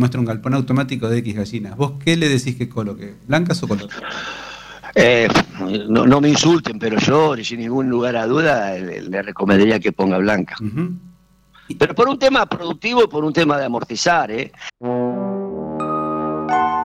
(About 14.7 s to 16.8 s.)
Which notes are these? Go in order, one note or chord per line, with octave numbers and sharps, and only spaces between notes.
B2
G3
D#2
D#6
F#5 A5 C6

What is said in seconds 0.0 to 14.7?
muestra un galpón automático de X gallinas. ¿Vos qué le decís que coloque? ¿Blancas o color? Eh, no, me insulten, pero yo, sin ningún lugar a duda, le, recomendaría que ponga blanca. Pero por un tema productivo y por un tema de amortizar, ¿eh?